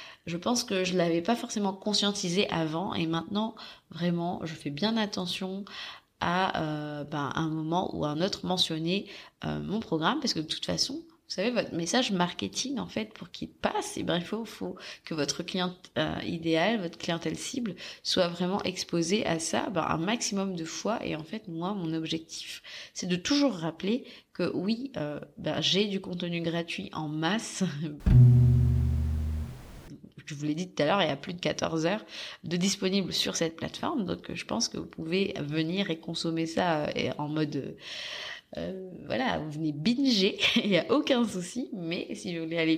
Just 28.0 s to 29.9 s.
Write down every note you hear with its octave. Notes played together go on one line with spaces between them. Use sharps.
D#2 B2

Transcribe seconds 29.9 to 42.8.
je vous l'ai dit tout à l'heure, il y a plus de 14 heures de disponible sur cette plateforme. Donc, je pense que vous pouvez venir et consommer ça euh, en mode euh, voilà, vous venez binger, il n'y a aucun souci, mais si vous voulez aller